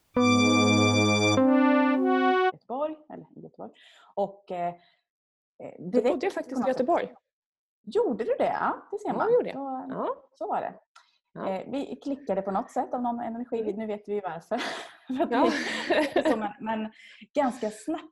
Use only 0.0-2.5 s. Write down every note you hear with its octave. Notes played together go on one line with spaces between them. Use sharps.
G#2 B3 D6
C4 D4
F#4